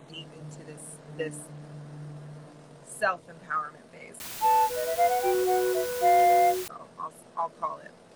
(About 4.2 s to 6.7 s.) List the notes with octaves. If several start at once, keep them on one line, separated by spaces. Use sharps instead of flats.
B4 A5
B4
D#5
E5
B4 F5
F#5
F#4 G5
B4 F#5
B4 E5
F#4 F5
B4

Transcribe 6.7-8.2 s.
I'll, I'll I'll call it.